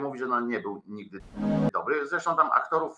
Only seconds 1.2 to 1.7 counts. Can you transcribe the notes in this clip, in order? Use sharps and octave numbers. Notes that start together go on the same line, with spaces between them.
D#3 G#3 B3 C#4 D#4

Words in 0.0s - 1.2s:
mówi, że no nie był nigdy